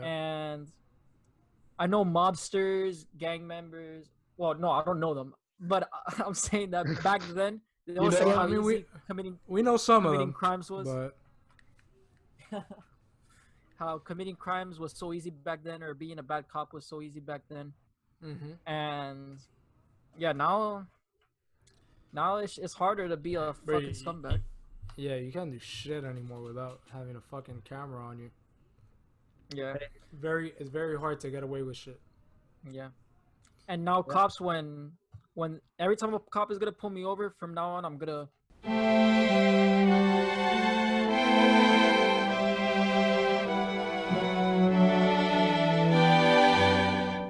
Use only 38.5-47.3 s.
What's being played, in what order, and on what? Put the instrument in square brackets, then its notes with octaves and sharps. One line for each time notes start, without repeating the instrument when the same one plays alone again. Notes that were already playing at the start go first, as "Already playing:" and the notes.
[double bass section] A3 [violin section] G4 C5 E5
[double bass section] G3
[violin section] F#4 C5 F#5 A5
[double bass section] A3
[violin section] B3 E4 A4 C5 G5
[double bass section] G3
[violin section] G4 C5 E5
A3 E4 B4 F#5
[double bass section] F#3
[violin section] D4 A4 E5
[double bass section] E3
[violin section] B3 D4 G4 D5 G5
[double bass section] F#2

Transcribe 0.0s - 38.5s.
And I know mobsters, gang members. Well, no, I don't know them, but I'm saying that back then You know, I mean, we- committing we know some of committing them, crimes was. but How committing crimes was so easy back then, or being a bad cop was so easy back then. hmm And yeah, now Now it's, it's harder to be a fucking you- scumbag. Yeah, you can't do shit anymore without having a fucking camera on you. Yeah, Very, it's very hard to get away with shit. yeah. And now cops, when when every time a cop is gonna pull me over, from now on, I'm gonna